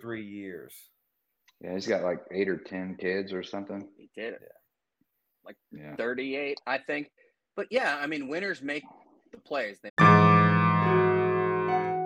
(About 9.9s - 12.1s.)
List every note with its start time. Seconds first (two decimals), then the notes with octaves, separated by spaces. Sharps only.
9.98 G#2 E3 F3 D6 A6
10.82 F#4 G#4
11.68 F#5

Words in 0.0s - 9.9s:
three years. Yeah, he's got like eight or ten kids or something. He did it. Yeah, 38, I think. But yeah, I mean, winners make the plays. They